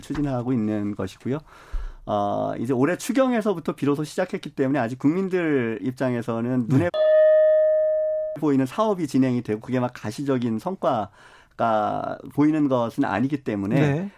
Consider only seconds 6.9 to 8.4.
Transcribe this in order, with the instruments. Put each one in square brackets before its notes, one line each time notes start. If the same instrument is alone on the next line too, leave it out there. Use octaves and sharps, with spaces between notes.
[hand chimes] D#5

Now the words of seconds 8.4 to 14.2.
보이는 사업이 진행이 되고 그게 막 가시적인 성과 가 보이는 것은 아니기 때문에 네.